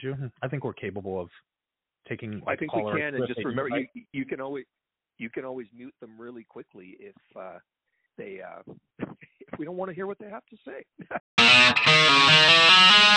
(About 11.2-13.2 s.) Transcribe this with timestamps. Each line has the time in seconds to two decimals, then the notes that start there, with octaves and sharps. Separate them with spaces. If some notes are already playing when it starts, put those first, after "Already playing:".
11.39 A#2
11.48 B2
11.88 D#3
12.09 C#3
12.28 D#3
12.48 E3
12.69 F#3
12.90 G#3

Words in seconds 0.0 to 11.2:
you? I think we're capable of taking. I think we can, and just remember, you, you can always you can always mute them really quickly if uh, they uh, if we don't want to hear what they have to say.